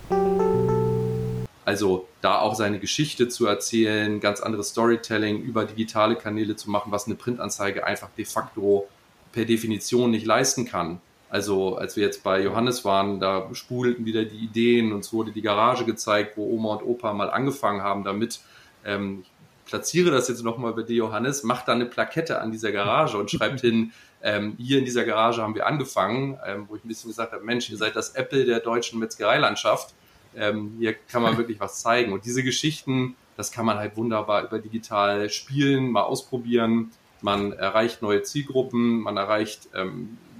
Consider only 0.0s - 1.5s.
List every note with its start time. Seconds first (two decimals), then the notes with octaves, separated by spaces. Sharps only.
0.11 F#3 G4
0.26 F#3
0.39 F#3 A4
0.54 B2
0.68 B2 A4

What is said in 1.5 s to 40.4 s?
Also da auch seine Geschichte zu erzählen, ganz anderes Storytelling über digitale Kanäle zu machen, was eine Printanzeige einfach de facto per Definition nicht leisten kann. Also als wir jetzt bei Johannes waren, da sprudelten wieder die Ideen, uns wurde die Garage gezeigt, wo Oma und Opa mal angefangen haben damit. Ähm, ich platziere das jetzt nochmal bei dir, Johannes, macht da eine Plakette an dieser Garage und schreibt hin, ähm, hier in dieser Garage haben wir angefangen, ähm, wo ich ein bisschen gesagt habe, Mensch, ihr seid das Apple der deutschen Metzgereilandschaft. Ähm, hier kann man wirklich was zeigen. Und diese Geschichten, das kann man halt wunderbar über digital spielen, mal ausprobieren. Man erreicht neue Zielgruppen, man erreicht ähm,